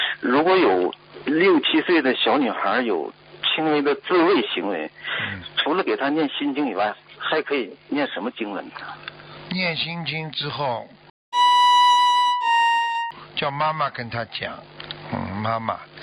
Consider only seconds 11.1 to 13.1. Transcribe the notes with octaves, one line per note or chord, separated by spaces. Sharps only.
B5
A#5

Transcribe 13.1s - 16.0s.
叫妈妈跟她讲，嗯，妈妈